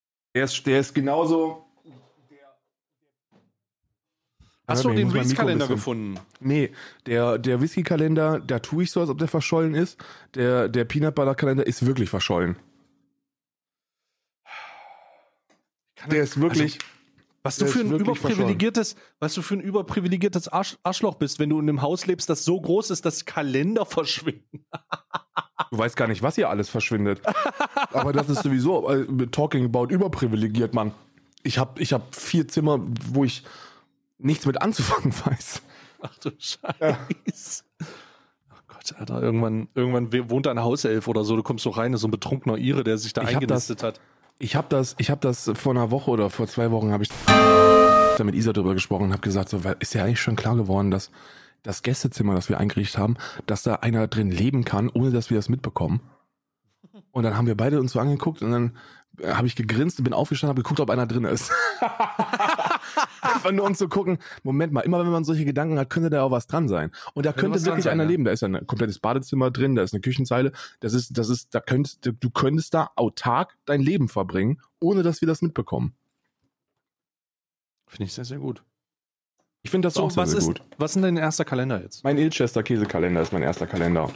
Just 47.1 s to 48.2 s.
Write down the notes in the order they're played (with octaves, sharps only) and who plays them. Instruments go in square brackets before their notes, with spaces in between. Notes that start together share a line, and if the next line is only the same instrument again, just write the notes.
[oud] A3 C4 [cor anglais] D#5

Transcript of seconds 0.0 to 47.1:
Der ist, der ist genauso. Hast du den bisschen- gefunden? Nee, der, der Whisky-Kalender, da tue ich so, als ob der verschollen ist. Der, der Peanut Butter-Kalender ist wirklich verschollen. Kann Der er- ist wirklich. Was du für ein überprivilegiertes, was du für ein überprivilegiertes Arsch, Arschloch bist, wenn du in einem Haus lebst, das so groß ist, dass Kalender verschwinden. Du weißt gar nicht, was hier alles verschwindet. Aber das ist sowieso äh, talking about überprivilegiert, Mann. Ich habe ich hab vier Zimmer, wo ich nichts mit anzufangen weiß. Ach du Scheiße. Ach Gott, Alter, irgendwann, irgendwann wohnt da ein Hauself oder so, du kommst so rein, ist so ein betrunkener Ire, der sich da Ich eingenistet hat. Ich habe das, ich habe das vor einer Woche oder vor zwei Wochen habe ich